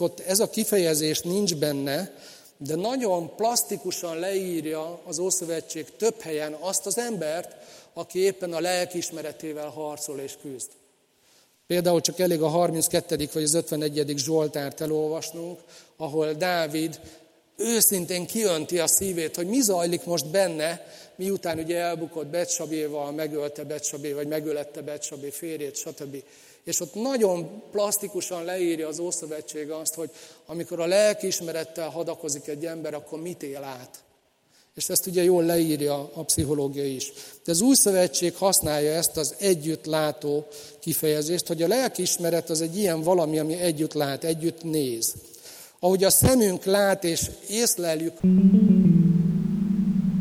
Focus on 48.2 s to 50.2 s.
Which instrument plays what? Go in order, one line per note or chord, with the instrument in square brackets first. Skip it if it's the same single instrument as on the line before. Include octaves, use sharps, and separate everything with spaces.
[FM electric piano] F#3
G3
A3
F#3
E3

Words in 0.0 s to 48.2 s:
ott ez a kifejezés nincs benne, de nagyon plastikusan leírja az Ószövetség több helyen azt az embert, aki éppen a lelkiismeretével harcol és küzd. Például csak elég a 32. vagy az 51. Zsoltárt elolvasnunk, ahol Dávid őszintén kiönti a szívét, hogy mi zajlik most benne, miután ugye elbukott Betsabéval, megölte Betsabé, vagy megölette Betsabé férjét, stb. És ott nagyon plastikusan leírja az Ószövetség azt, hogy amikor a lelkiismerettel hadakozik egy ember, akkor mit él át. És ezt ugye jól leírja a pszichológia is. De az új szövetség használja ezt az együtt látó kifejezést, hogy a lelkiismeret az egy ilyen valami, ami együtt lát, együtt néz. Ahogy a szemünk lát és észleljük